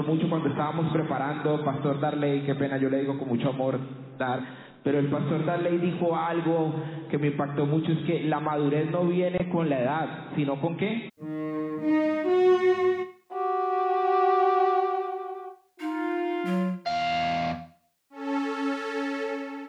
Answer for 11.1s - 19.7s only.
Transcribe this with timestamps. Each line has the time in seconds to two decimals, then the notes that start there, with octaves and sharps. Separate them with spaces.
11.21 D#3
11.84 D#4
12.30 F#4
13.33 F#4 G4
15.80 D#4 F4
16.45 F#3
16.86 E2 F5
18.10 C#4 A4